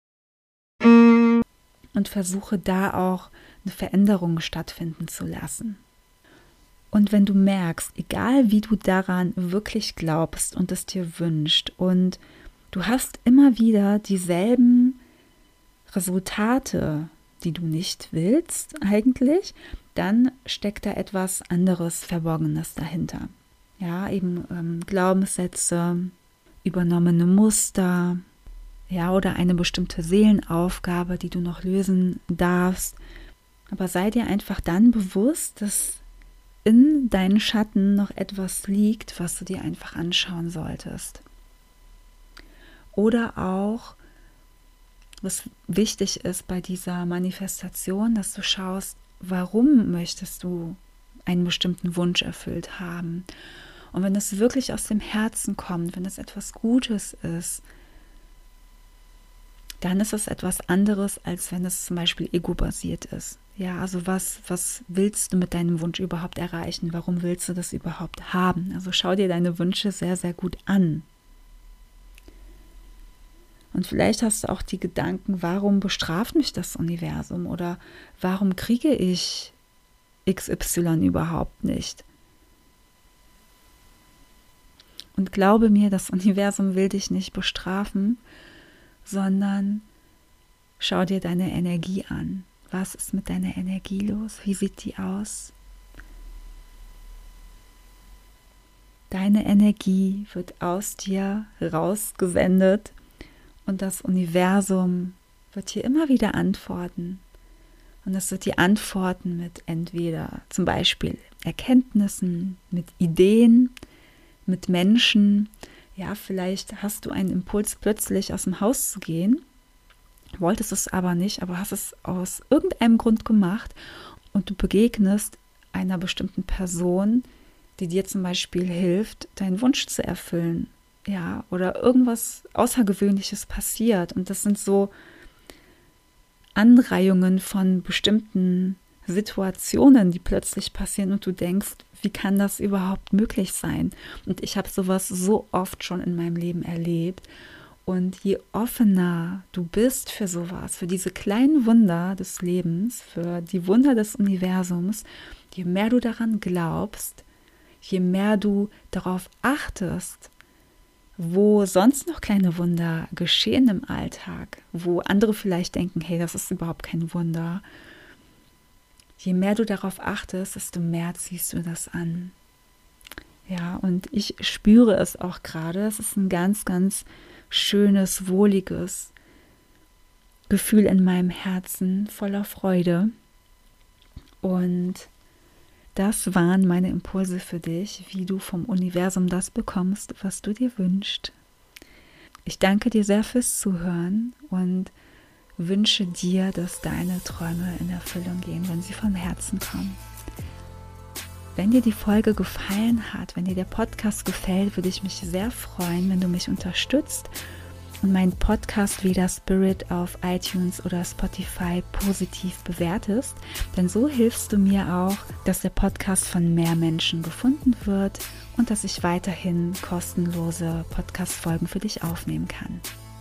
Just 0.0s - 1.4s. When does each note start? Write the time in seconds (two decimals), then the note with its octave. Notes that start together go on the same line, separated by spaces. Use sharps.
0.81 A#3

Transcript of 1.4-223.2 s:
und versuche da auch eine Veränderung stattfinden zu lassen. Und wenn du merkst, egal wie du daran wirklich glaubst und es dir wünscht und du hast immer wieder dieselben Resultate, die du nicht willst eigentlich, dann steckt da etwas anderes Verborgenes dahinter. Ja, eben ähm, Glaubenssätze, übernommene Muster, ja, oder eine bestimmte Seelenaufgabe, die du noch lösen darfst. Aber sei dir einfach dann bewusst, dass in deinen Schatten noch etwas liegt, was du dir einfach anschauen solltest. Oder auch, was wichtig ist bei dieser Manifestation, dass du schaust, warum möchtest du einen bestimmten Wunsch erfüllt haben. Und wenn es wirklich aus dem Herzen kommt, wenn es etwas Gutes ist, dann ist es etwas anderes, als wenn es zum Beispiel ego-basiert ist. Ja, also was, was willst du mit deinem Wunsch überhaupt erreichen? Warum willst du das überhaupt haben? Also schau dir deine Wünsche sehr, sehr gut an. Und vielleicht hast du auch die Gedanken, warum bestraft mich das Universum oder warum kriege ich XY überhaupt nicht? Und glaube mir, das Universum will dich nicht bestrafen, sondern schau dir deine Energie an. Was ist mit deiner Energie los? Wie sieht die aus? Deine Energie wird aus dir rausgesendet und das Universum wird hier immer wieder antworten. Und es wird die antworten mit entweder zum Beispiel Erkenntnissen, mit Ideen, mit Menschen, Ja, vielleicht hast du einen Impuls, plötzlich aus dem Haus zu gehen, wolltest es aber nicht, aber hast es aus irgendeinem Grund gemacht und du begegnest einer bestimmten Person, die dir zum Beispiel hilft, deinen Wunsch zu erfüllen. Ja, oder irgendwas Außergewöhnliches passiert. Und das sind so Anreihungen von bestimmten Situationen, die plötzlich passieren und du denkst, wie kann das überhaupt möglich sein? Und ich habe sowas so oft schon in meinem Leben erlebt. Und je offener du bist für sowas, für diese kleinen Wunder des Lebens, für die Wunder des Universums, je mehr du daran glaubst, je mehr du darauf achtest, wo sonst noch kleine Wunder geschehen im Alltag, wo andere vielleicht denken, hey, das ist überhaupt kein Wunder, je mehr du darauf achtest, desto mehr ziehst du das an. Ja, und ich spüre es auch gerade. Es ist ein ganz, ganz schönes, wohliges Gefühl in meinem Herzen voller Freude. Und das waren meine Impulse für dich, wie du vom Universum das bekommst, was du dir wünschst. Ich danke dir sehr fürs Zuhören und wünsche dir, dass deine Träume in Erfüllung gehen, wenn sie vom Herzen kommen. Wenn dir die Folge gefallen hat, wenn dir der Podcast gefällt, würde ich mich sehr freuen, wenn du mich unterstützt und meinen Podcast Veda Spirit auf iTunes oder Spotify positiv bewertest. Denn so hilfst du mir auch, dass der Podcast von mehr Menschen gefunden wird und dass ich weiterhin kostenlose Podcast-Folgen für dich aufnehmen kann.